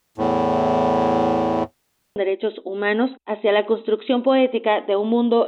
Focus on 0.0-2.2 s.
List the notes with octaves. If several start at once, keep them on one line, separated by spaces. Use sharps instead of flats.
E2 A2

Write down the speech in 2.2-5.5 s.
Derechos Humanos hacia la construcción poética de un mundo